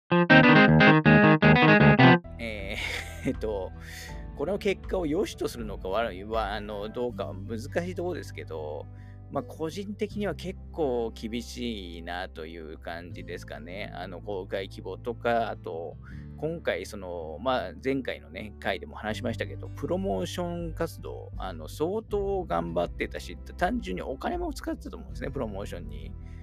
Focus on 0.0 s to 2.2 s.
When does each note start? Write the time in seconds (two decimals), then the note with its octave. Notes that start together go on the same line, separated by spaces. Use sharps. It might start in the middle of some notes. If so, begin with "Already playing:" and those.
0.12 F3
0.30 D#2 C4 D#4
0.43 B3 D4
0.49 D#3
0.55 G#3 C4
0.68 D#2
0.80 G#3 C4
0.87 D#3
1.06 D#2 G#3
1.24 D#3
1.42 D#2 G#3
1.56 B3
1.62 D#3
1.68 G#3
1.80 D2 G#3
1.99 C3 F3 B3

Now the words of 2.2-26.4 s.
えー、 えっと、この結果を良しとするのかは、あの、どうかは難しいところですけど、まあ、個人的には結構厳しいなという感じですかね。あの、公開規模とか、あと、今回、その、まあ、前回のね、回でも話しましたけど、プロモーション活動、あの、相当頑張ってたし、単純にお金も使ってたと思うんですね、プロモーションに。